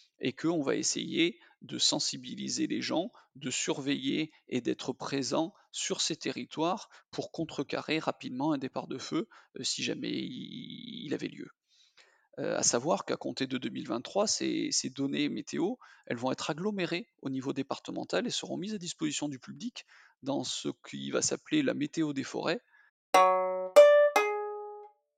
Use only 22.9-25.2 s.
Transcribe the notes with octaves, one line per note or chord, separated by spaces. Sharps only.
F#3
D5
G#4